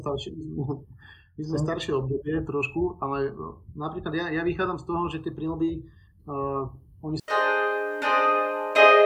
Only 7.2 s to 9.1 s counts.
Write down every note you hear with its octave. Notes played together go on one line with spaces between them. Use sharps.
D4 G#4 C5 D#5
D4 G#4 C5 D#5
D4 G#4 C5 D#5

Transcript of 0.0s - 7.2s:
staršie, my sme staršie obdobie trošku, ale napríklad ja, ja vychádzam z toho, že tie prílby uh, oni